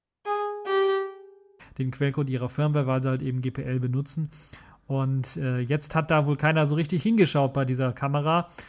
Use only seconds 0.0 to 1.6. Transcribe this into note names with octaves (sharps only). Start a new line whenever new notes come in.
G#4
G4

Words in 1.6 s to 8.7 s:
den Quellcode ihrer Firmware, weil sie halt eben GPL benutzen. Und äh, jetzt hat da wohl keiner so richtig hingeschaut bei dieser Kamera.